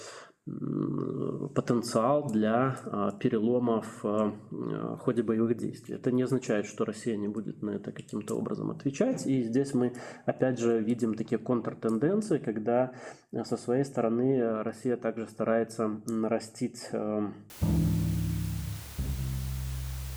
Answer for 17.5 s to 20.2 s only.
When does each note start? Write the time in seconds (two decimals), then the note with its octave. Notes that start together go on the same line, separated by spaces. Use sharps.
17.62 C#2 G#2 E3 D4
18.98 C2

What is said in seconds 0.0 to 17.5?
потенциал для а, перелома в а, ходе боевых действий. Это не означает, что Россия не будет на это каким-то образом отвечать. И здесь мы опять же видим такие контртенденции, когда а, со своей стороны Россия также старается нарастить